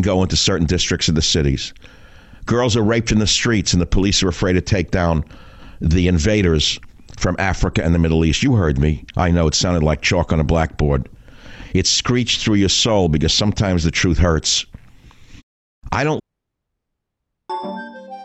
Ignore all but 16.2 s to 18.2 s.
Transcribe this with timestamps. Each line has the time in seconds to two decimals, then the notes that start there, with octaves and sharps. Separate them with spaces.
17.49 F#4 C#5 A5 C6
17.62 G3 A#3 D4
17.77 G6
17.93 C5
18.09 G5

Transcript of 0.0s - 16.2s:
go into certain districts of the cities. Girls are raped in the streets, and the police are afraid to take down the invaders from Africa and the Middle East. You heard me. I know it sounded like chalk on a blackboard. It screeched through your soul because sometimes the truth hurts. I don't